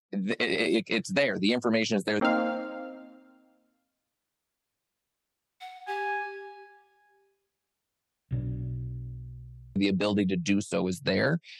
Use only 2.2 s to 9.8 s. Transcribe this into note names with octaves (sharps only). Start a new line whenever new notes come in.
A#3 C4 D#4 F5
F#5
G4 G#5
B1 B2 D4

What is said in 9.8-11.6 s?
The ability to do so is there.